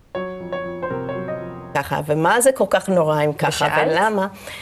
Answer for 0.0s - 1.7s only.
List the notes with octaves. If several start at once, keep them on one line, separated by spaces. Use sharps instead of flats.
F#3 C#5
F2
C#5
F2
C5
C3 A#4
C#5
F#3
D#5
F2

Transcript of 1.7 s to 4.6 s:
ככה, ומה זה כל כך נורא אם ככה, ושאלת? ולמה.